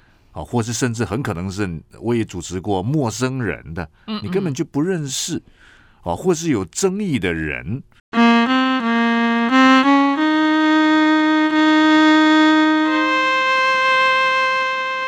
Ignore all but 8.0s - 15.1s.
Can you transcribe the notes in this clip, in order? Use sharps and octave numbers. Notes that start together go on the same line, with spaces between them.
A#3
C4
A#3
C4
C#4
D#4
D#4
C5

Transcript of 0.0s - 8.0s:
啊，或是甚至很可能是我也主持过陌生人的，嗯。你根本就不认识，啊，或是有争议的人，